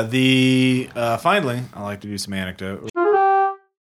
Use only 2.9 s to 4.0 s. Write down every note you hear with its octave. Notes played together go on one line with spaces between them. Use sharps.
F4
G#4
G4